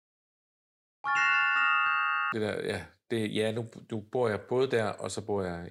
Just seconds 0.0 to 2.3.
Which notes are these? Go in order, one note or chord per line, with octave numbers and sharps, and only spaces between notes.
G#5 C#6 F6 A6
F#6 A#6 C7 E7 F7
F6 A6
D#6 F6 A#6 E7 F7
G6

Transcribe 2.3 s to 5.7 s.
Det der, ja, det, ja nu, nu bor jeg både der, og så bor jeg